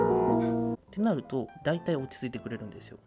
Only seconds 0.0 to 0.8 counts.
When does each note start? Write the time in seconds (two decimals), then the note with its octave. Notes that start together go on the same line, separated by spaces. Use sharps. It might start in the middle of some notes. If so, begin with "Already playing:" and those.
Already playing: A#1 A#2 F#3 G#4 A#4 B4
0.10 F#4
0.28 A#2 A#3 E4